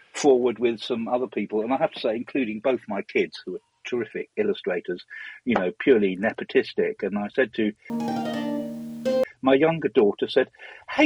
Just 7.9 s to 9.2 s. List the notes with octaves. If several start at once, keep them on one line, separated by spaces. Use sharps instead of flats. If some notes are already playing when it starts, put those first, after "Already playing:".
Already playing: D#3 A#3
G#5
G5
F5
D#5
D4 D5
C4 C5